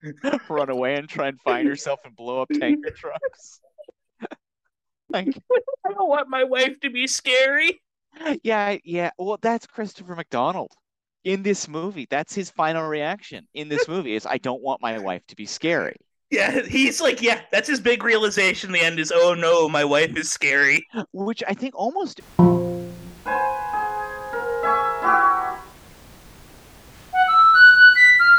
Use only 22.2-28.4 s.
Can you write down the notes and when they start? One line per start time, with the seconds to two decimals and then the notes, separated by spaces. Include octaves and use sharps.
22.39 F3
23.26 B4 C5 G#5
23.73 G#4
24.33 A#4
24.63 E5 G#5 C#6
25.02 E4 F#4 G4
27.13 F#5
27.28 E6
27.54 F#6
27.76 F#6
27.96 B6
28.20 F6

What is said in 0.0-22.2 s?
run away and try and find herself and blow up tanker trucks? like, I don't want my wife to be scary. Yeah, yeah. Well, that's Christopher McDonald in this movie. That's his final reaction in this movie. Is I don't want my wife to be scary. Yeah, he's like, yeah, that's his big realization. The end is, oh no, my wife is scary. which I think almost